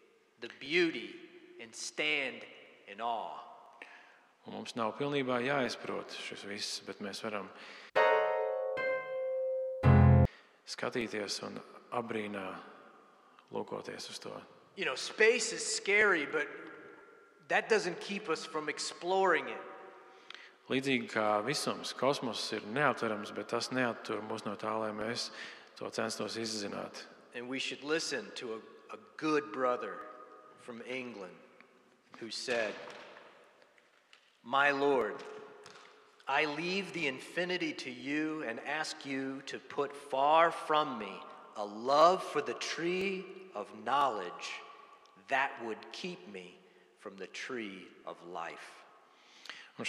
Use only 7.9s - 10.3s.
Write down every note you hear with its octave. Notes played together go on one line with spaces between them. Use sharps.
A4 C5 C#5 D#5 F#5 A#5
C5
F2 C3 G#3 B3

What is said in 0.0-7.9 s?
the beauty and stand in awe. Un mums nav pilnībā jāizprot šis viss, bet mēs varam